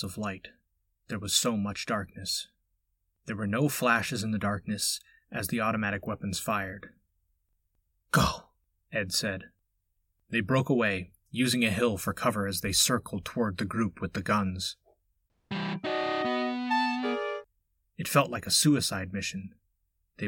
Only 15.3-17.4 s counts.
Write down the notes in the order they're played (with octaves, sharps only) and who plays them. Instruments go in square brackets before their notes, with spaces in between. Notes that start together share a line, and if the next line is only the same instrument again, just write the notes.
[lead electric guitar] E3 G3
[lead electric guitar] D#4 D5 [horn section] F#4 D#5
[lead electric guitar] B3
[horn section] A5
G#4 A#4 D5